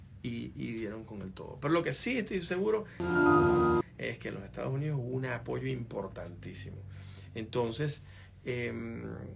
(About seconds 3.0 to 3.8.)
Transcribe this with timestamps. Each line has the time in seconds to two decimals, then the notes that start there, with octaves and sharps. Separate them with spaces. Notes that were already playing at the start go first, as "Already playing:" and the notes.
Already playing: F2 F3 F6
3.10 D3
3.15 F6
3.26 D#2 D#6
3.42 D#2
3.58 F3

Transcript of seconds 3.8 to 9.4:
es que en los Estados Unidos hubo un apoyo importantísimo. Entonces, em,